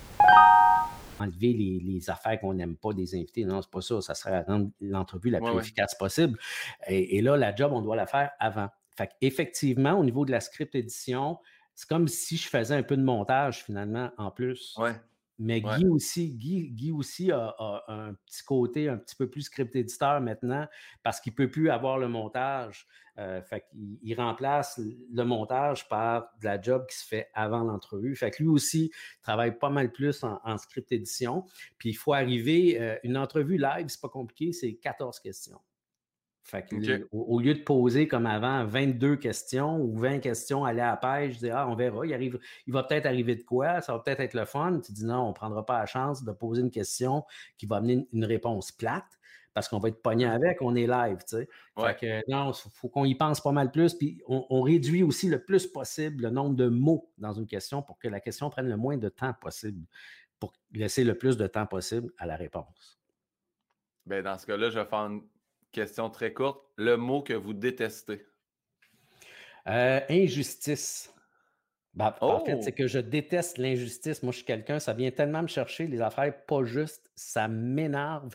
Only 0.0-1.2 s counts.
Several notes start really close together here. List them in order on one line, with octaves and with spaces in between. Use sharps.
G#5 F#5 G6 A#5 D#6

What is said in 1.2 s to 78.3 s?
enlever les, affaires qu'on n'aime pas des invités. Non, c'est pas ça. Ça serait à rendre l'entrevue la plus efficace possible. Et, et, là, la job, on doit la faire avant. Fait effectivement, au niveau de la script édition, c'est comme si je faisais un peu de montage finalement en plus. Ouais. Mais Guy aussi, Guy, aussi a, un petit côté un petit peu plus script éditeur maintenant parce qu'il ne peut plus avoir le montage. Euh, fait qu'il il remplace le montage par de la job qui se fait avant l'entrevue. Fait que lui aussi travaille pas mal plus en, script édition. Puis il faut arriver, euh, une entrevue live, c'est pas compliqué, c'est 14 questions. Fait que, au, lieu de poser comme avant 22 questions ou 20 questions, aller à la pêche, je dis Ah, on verra, il, arrive, il va peut-être arriver de quoi, ça va peut-être être le fun. Tu dis non, on ne prendra pas la chance de poser une question qui va amener une, réponse plate parce qu'on va être pogné avec, on est live, tu sais. Fait que non, il faut qu'on y pense pas mal plus, puis on, on, réduit aussi le plus possible le nombre de mots dans une question pour que la question prenne le moins de temps possible, pour laisser le plus de temps possible à la réponse. Bien, dans ce cas-là, je vais faire une Question très courte. Le mot que vous détestez? Euh, injustice. Ben, en fait, c'est oh! que je déteste l'injustice. Moi, je suis quelqu'un, ça vient tellement me chercher, les affaires pas justes, ça m'énerve.